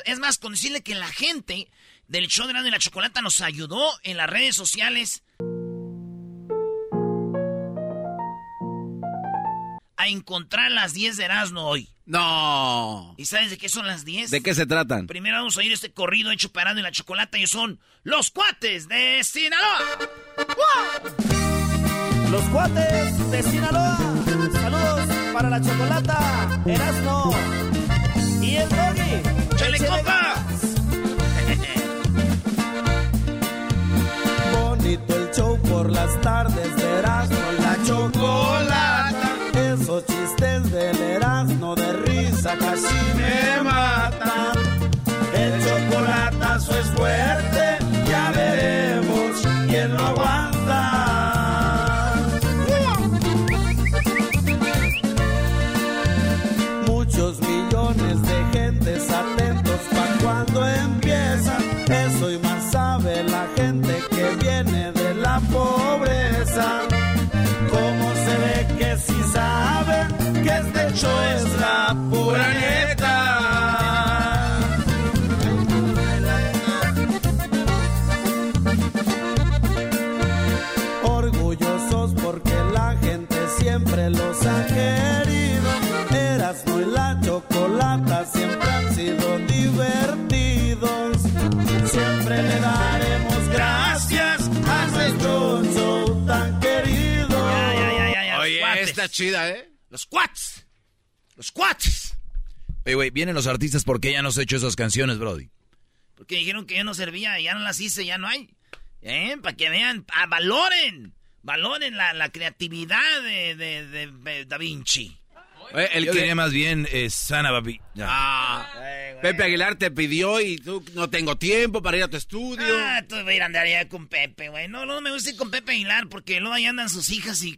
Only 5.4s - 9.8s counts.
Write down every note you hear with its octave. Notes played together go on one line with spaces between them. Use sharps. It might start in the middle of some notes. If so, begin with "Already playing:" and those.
Already playing: A#2 F3 A#4
A4
A#2 F3 G#4
C#5
D#5
D#5
F5
A#5
A#2 F3
F5
F#5
G5
G#5
A5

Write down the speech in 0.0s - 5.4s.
Es más, con decirle que la gente del show de Erasmo y la Chocolata nos ayudó en las redes sociales